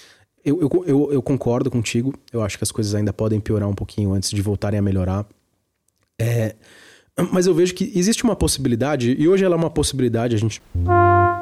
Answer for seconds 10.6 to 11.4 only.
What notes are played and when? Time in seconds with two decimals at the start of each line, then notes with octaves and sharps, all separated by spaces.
10.75 F2
10.88 G2 F4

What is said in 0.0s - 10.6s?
Eu, eu, eu, eu, concordo contigo. Eu acho que as coisas ainda podem piorar um pouquinho antes de voltarem a melhorar. É, mas eu vejo que existe uma possibilidade, e hoje ela é uma possibilidade, a gente